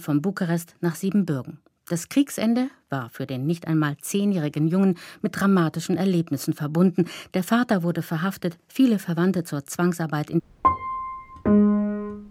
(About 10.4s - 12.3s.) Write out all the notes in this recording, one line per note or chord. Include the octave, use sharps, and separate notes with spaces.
C6
G#3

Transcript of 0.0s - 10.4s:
von Bukarest nach Siebenbürgen. Das Kriegsende war für den nicht einmal zehnjährigen Jungen mit dramatischen Erlebnissen verbunden. Der Vater wurde verhaftet, viele Verwandte zur Zwangsarbeit in